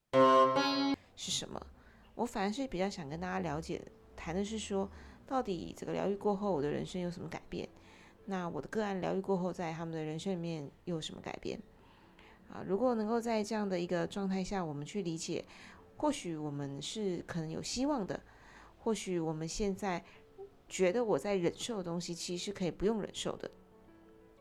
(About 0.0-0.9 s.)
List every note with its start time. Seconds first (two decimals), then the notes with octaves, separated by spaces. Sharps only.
0.13 C3
0.56 C#4